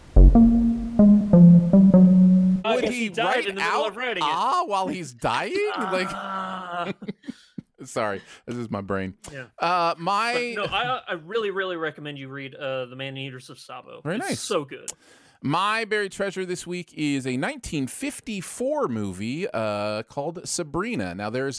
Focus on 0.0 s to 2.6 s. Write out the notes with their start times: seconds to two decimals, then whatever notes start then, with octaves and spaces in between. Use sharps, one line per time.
0.16 F#1
0.35 A#3
0.99 G#3
1.33 F3
1.73 G3
1.94 F#3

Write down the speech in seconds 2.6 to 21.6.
I would he, he died write the out of writing it. ah while he's dying? like, Ah. Sorry, this is my brain. Yeah. Uh, my But no, I I really really recommend you read uh the Man Eaters of Tsavo. Very It's nice. so good. My buried treasure this week is a 1954 movie uh, called Sabrina. Now, there's